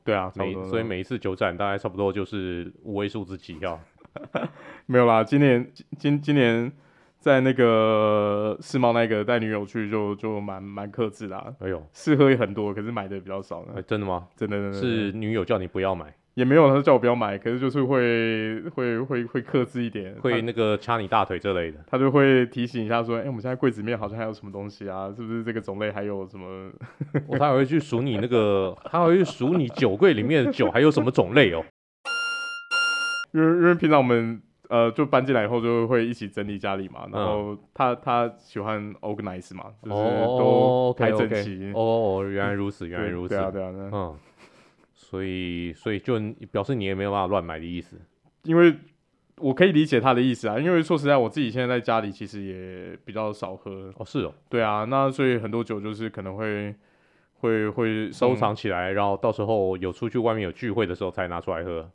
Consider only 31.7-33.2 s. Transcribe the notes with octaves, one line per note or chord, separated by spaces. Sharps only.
F6
F6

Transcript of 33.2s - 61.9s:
因为因为平常我们。呃，就搬进来以后就会一起整理家里嘛，然后他、嗯、他喜欢 organize 嘛，就是 都排整齐。哦，原来如此，原来如此。对啊，对啊，嗯。所以，所以就表示你也没有办法乱买的意思。因为我可以理解他的意思啊，因为说实在，我自己现在在家里其实也比较少喝。哦，是哦。对啊，那所以很多酒就是可能会。会会收藏起来，然后到时候有出去外面有聚会的时候才拿出来喝。